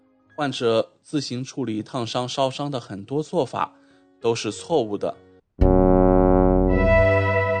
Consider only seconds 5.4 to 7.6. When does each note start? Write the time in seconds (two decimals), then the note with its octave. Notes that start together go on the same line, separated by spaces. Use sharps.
5.61 D1 F#2
6.70 G2 B4 E5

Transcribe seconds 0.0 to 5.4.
患者自行处理烫伤、烧伤的很多做法都是错误的。